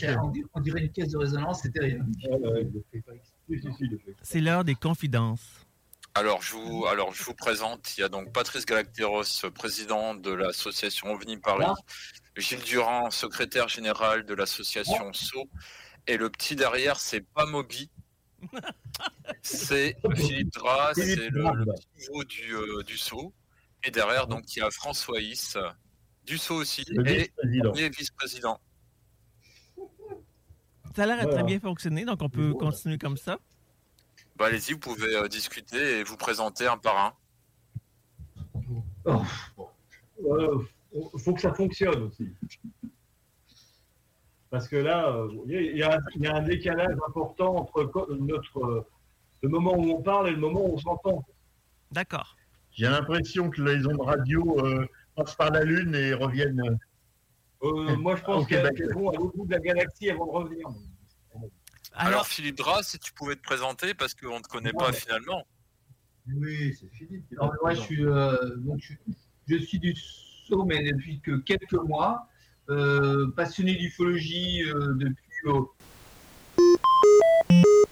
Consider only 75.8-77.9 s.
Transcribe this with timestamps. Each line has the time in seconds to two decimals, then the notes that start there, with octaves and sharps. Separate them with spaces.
76.58 F4
76.84 C6
77.03 G#4
77.21 E5
77.50 F3
77.64 G#4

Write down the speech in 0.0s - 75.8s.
C'est- On dirait- on dirait une caisse de résonance, c'est terrible. C'est l'heure des confidences. Alors je vous, alors je vous présente, il y a donc Patrice Galacteros, président de l'association OVNI Paris, Gilles Durand, secrétaire général de l'association SO, et le petit derrière, c'est pas Moby, c'est Philippe Dras, c'est le, petit nouveau du, euh, du SO, et derrière donc il y a François Is, du SO aussi, Le et vice-président. Ça a l'air à Voilà. très bien fonctionner, donc on peut continuer comme ça. Bah allez-y, vous pouvez euh, discuter et vous présenter un par un. Euh, faut que ça fonctionne aussi. Parce que là, euh, il y, a- il y a- il y a un décalage important entre notre, euh, le moment où on parle et le moment où on s'entend. D'accord. J'ai l'impression que les ondes radio euh, passent par la Lune et reviennent. Euh, moi, je pense qu'elles vont à l'autre bout de la galaxie avant de revenir. Alors, Alors, Philippe Dras, si tu pouvais te présenter, parce qu'on ne te connaît pas finalement. Oui, c'est Philippe. Non, mais moi, je suis, euh, donc, je, je suis du mais depuis que quelques mois. Euh, passionné d'ufologie euh, depuis euh,